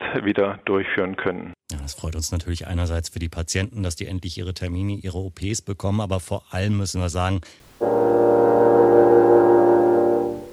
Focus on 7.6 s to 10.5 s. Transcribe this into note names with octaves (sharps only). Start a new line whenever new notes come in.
C#2 G2 A#2